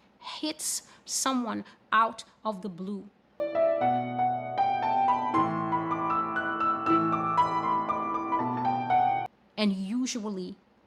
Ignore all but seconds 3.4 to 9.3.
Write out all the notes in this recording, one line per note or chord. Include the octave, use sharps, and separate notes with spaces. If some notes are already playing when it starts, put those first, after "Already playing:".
Already playing: E3 D5
E5
B2 F#5
F#5
G5
A5
B5
A2 E3 C6
B5
D6
E6
F#6
E6
A2 E3 E6
D6
B5
C6
D6
D6
B5
B2 A5
A5
G5
F#5